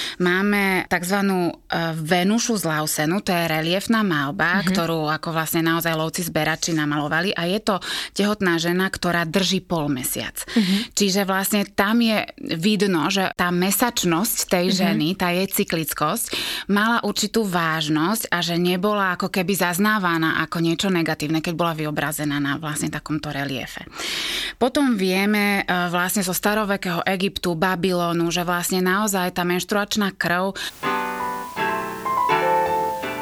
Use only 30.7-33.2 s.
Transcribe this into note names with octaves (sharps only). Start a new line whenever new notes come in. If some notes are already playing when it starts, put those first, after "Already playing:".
F#3 B3 D4 G4 C6
B5
B2 F#3 A3 E4 G4 A5
C6
C6
B5
E3 G3 D4 F#4 A4
C5
A5
B2 A3 D4 G4